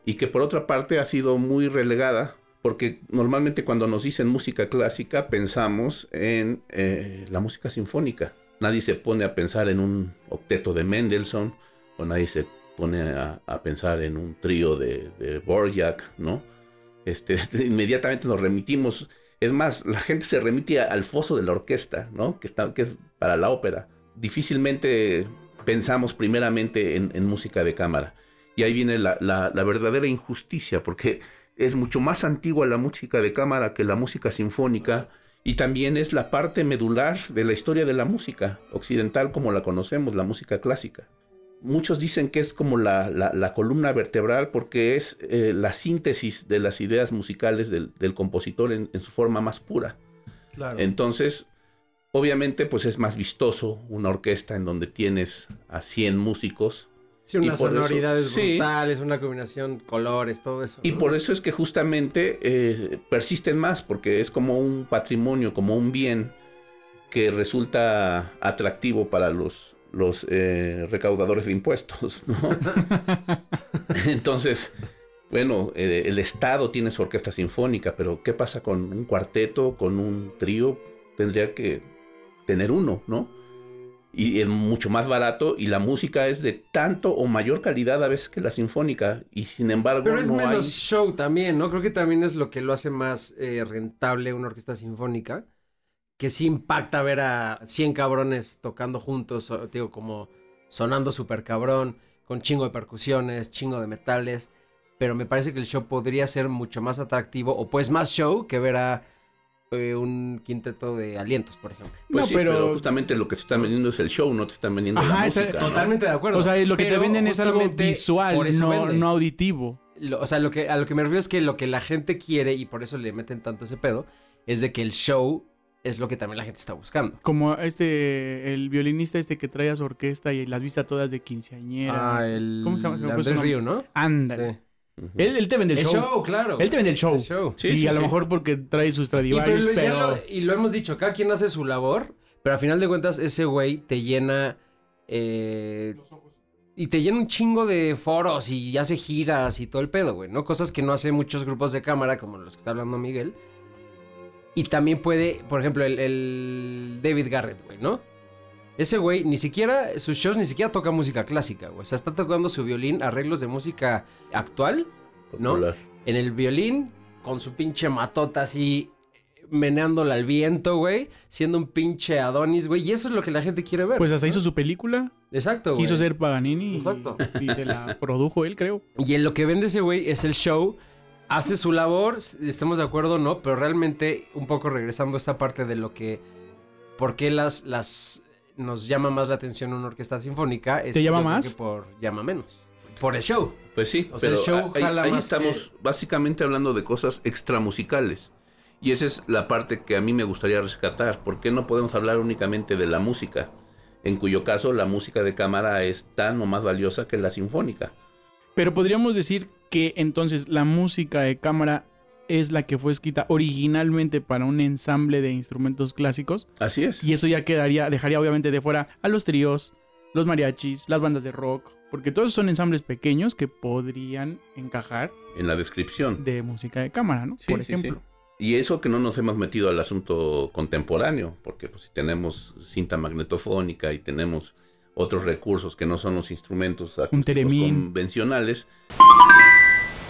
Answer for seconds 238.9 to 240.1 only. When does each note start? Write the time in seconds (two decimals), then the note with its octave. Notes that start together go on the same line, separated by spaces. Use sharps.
239.00 C6
239.10 D6
239.20 B5
239.29 G6
239.39 B6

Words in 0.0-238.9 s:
Y que por otra parte ha sido muy relegada, porque normalmente cuando nos dicen música clásica pensamos en eh, la música sinfónica. Nadie se pone a pensar en un octeto de Mendelssohn, o nadie se pone a, pensar en un trío de, de Borjak, ¿no? Este, inmediatamente nos remitimos. Es más, la gente se remite al foso de la orquesta, ¿no? Que, que es para la ópera. Difícilmente pensamos primeramente en, música de cámara. Y ahí viene la- la verdadera injusticia, porque es mucho más antigua la música de cámara que la música sinfónica, y también es la parte medular de la historia de la música occidental como la conocemos, la música clásica. Muchos dicen que es como la, la- la columna vertebral porque es eh, la síntesis de las ideas musicales del, del compositor en- en su forma más pura. Claro. Entonces, obviamente, pues es más vistoso una orquesta en donde tienes a 100 músicos. Sí, unas y por eso- sonoridades sí. brutales, una combinación, colores, todo eso. Y ¿no? por eso es que justamente eh, persisten más, porque es como un patrimonio, como un bien que resulta atractivo para los, los eh, recaudadores de impuestos, ¿no? Entonces, bueno, eh, el Estado tiene su orquesta sinfónica, pero ¿qué pasa con un cuarteto, con un trío? Tendría que tener uno, ¿no? Y es mucho más barato y la música es de tanto o mayor calidad a veces que la sinfónica y sin embargo Pero es no menos hay... show también, ¿no? Creo que también es lo que lo hace más eh, rentable una orquesta sinfónica. Que sí impacta ver a 100 cabrones tocando juntos, digo, como sonando súper cabrón, con chingo de percusiones, chingo de metales. Pero me parece que el show podría ser mucho más atractivo, o pues más show, que ver a eh, un quinteto de alientos, por ejemplo. Pues No, sí, pero- pero... justamente lo que te están vendiendo es el show, no te están vendiendo Ajá, la música. ¿no? Totalmente de acuerdo. O sea, lo que te venden es algo visual, no, no auditivo. Lo- o sea, lo que, a lo que me refiero es que lo que la gente quiere, y por eso le meten tanto ese pedo, es de que el show es lo que también la gente está buscando. Como este, el violinista este que trae a su orquesta y las vistas todas de quinceañeras. Ah, el ¿Cómo se llama? Se me fue su Andrés nombre. Río, ¿no? Ándale. Sí. Él, él te vende el, El show. show, claro. Él te vende el show. El show. Sí, y sí, a lo mejor porque trae sus Y, pero Stradivarius, pero... lo- y lo hemos dicho, cada quien hace su labor, pero a final de cuentas ese güey te llena... eh, y te llena un chingo de foros y hace giras y todo el pedo, güey, ¿no? Cosas que no hace muchos grupos de cámara, como los que está hablando Miguel. Y también puede, por ejemplo, el, el David Garrett, güey, ¿no? Ese güey ni siquiera, sus shows ni siquiera toca música clásica, güey. O sea, está tocando su violín, arreglos de música actual, ¿no? En el violín con su pinche matota así meneándola al viento, güey, siendo un pinche Adonis, güey, y eso es lo que la gente quiere ver. Pues hasta ¿no? hizo su película. Exacto, güey. Quiso ser Paganini Exacto. y se la produjo él, creo. Y en lo que vende ese güey es el show. Hace su labor, estemos de acuerdo o no, pero realmente, un poco regresando a esta parte de lo que. ¿Por qué las, las nos llama más la atención una orquesta sinfónica? Es, ¿Te llama más? que por llama menos. Por el show. Pues sí, O sea, pero el show ahí, jala ahí más estamos básicamente hablando de cosas extramusicales. Y esa es la parte que a mí me gustaría rescatar. ¿Por qué no podemos hablar únicamente de la música? En cuyo caso la música de cámara es tan o más valiosa que la sinfónica. Pero podríamos decir que entonces la música de cámara es la que fue escrita originalmente para un ensamble de instrumentos clásicos. Así es. Y eso ya quedaría, dejaría obviamente de fuera a los tríos, los mariachis, las bandas de rock. Porque todos son ensambles pequeños que podrían encajar En la descripción. de música de cámara, ¿no? Sí, Por sí, ejemplo. sí. Y eso que no nos hemos metido al asunto contemporáneo, porque pues, si tenemos cinta magnetofónica y tenemos otros recursos que no son los instrumentos convencionales,